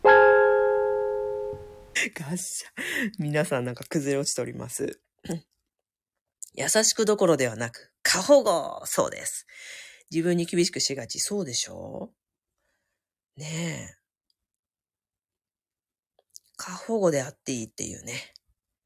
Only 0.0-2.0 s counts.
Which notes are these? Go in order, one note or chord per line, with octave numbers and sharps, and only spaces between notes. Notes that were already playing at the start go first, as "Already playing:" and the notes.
G#4 C5 G#5 A5 F6 G#6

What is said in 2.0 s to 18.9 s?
ガシャ。皆さんなんか崩れ落ちております。優しくどころではなく、過保護そうです。自分に厳しくしがち。そうでしょうねえ。過保護であっていいっていうね。